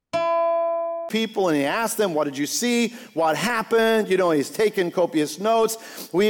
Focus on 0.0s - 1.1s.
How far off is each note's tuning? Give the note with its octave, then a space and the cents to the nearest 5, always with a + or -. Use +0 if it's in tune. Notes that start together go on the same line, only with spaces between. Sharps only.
E4 +30